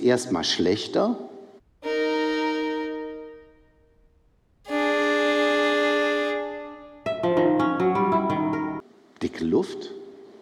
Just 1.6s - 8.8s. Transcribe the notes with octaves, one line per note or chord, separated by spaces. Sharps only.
D#4 A#4
D4 G#4
E5
F3
D#3
C#4
F#3
G3
E4
D#3
A#4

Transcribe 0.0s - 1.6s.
erstmal schlechter,